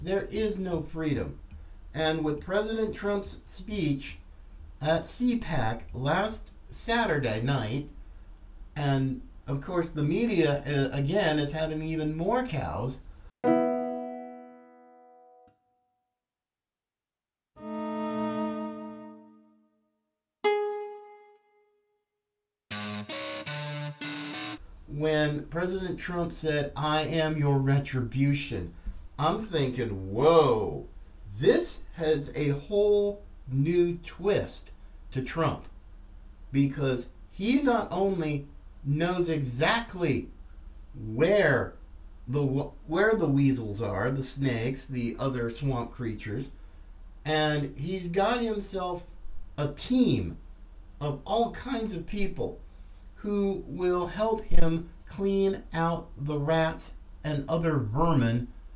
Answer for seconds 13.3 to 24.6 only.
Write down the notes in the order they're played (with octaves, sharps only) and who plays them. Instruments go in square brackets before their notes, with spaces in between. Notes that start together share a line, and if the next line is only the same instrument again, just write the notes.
[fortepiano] B3 E4
[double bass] A3 D#4
[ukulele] G#4
[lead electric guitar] G#2
D#4 C#5
D3
D#3 D4
D#4 F#5